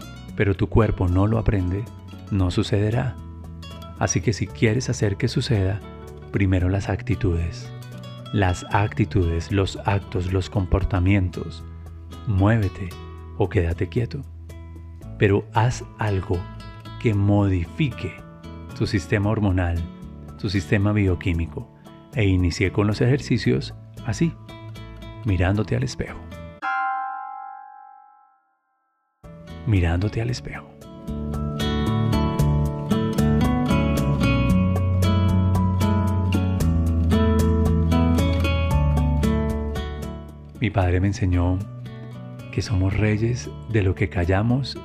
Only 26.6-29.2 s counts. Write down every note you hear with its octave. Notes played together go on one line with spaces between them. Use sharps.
G5 G#5 C6 E6 F6 G#6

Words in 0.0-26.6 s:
pero tu cuerpo no lo aprende, no sucederá. Así que si quieres hacer que suceda, primero las actitudes las actitudes, los actos, los comportamientos. Muévete o quédate quieto. Pero haz algo que modifique tu sistema hormonal tu sistema bioquímico e inicié con los ejercicios así, mirándote al espejo,